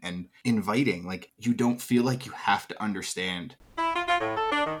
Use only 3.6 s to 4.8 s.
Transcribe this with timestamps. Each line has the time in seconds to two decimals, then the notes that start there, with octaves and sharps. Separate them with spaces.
3.78 E4
3.96 F4
4.08 F4
4.21 A2
4.37 A4
4.51 D4
4.66 D#3